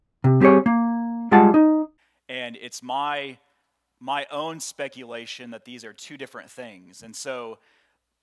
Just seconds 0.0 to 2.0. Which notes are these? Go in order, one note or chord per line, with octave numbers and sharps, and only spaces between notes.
C3
G3 C4 G4 G#4 C#5
A#3
G3 G#3 F4 G#4 F#5 A5
D#4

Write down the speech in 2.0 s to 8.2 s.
And it's my, my own speculation that these are two different things. And so,